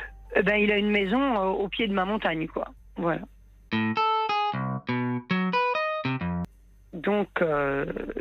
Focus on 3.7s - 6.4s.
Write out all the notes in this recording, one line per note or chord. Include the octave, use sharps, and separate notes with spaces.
A2
A4
G#4
C2
B2
F#3
B4
D#5
C3
F2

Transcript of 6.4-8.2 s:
Donc, euh,